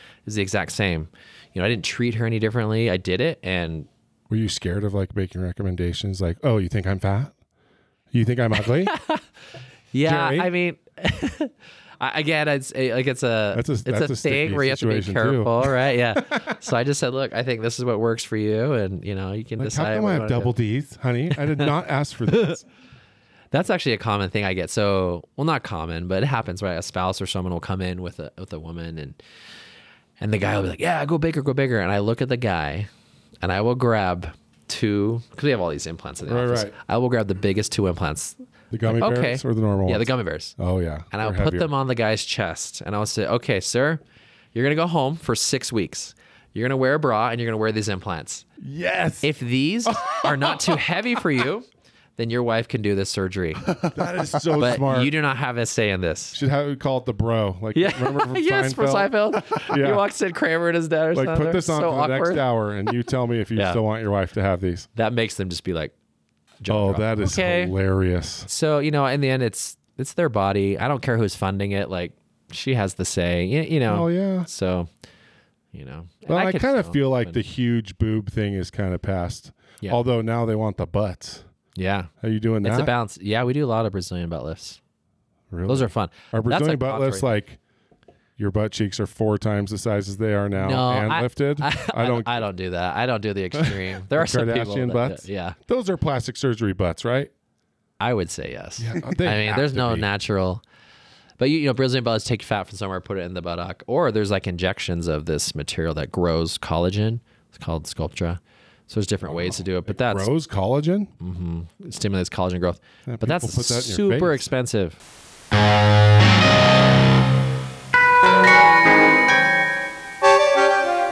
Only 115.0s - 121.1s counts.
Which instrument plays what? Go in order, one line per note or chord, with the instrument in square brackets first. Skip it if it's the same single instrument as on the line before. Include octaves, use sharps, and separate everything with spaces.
[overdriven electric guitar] G#2
F#3 C4
C2 D#5
[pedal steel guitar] B4
[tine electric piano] F#3 A#4 [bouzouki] C5 D5
[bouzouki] E3 G#4 A#5 [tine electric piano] B5 C#6 [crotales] A#6 C#7
[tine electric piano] D#3 G#3 C4
C5
[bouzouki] F#3 [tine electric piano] G5 G#6
[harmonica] G4 C#5 A5
D5
C#4 G4
G5
F4